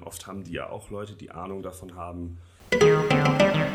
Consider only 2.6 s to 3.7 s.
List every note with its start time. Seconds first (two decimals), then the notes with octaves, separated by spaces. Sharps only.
2.73 B4
2.81 D#3 G#4
3.10 D3 C4
3.26 C4
3.40 G3 D4
3.54 D#3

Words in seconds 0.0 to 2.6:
oft haben die ja auch Leute, die Ahnung davon haben